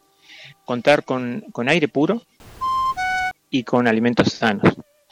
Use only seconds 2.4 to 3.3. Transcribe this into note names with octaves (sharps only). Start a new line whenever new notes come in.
C6
F#5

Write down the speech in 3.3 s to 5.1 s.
y con alimentos sanos